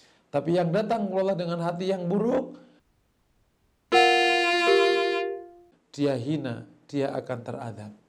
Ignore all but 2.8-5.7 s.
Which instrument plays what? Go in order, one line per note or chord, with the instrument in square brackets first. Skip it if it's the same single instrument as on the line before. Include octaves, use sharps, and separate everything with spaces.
[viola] F4 [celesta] A#4 F#5
[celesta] G4 A#4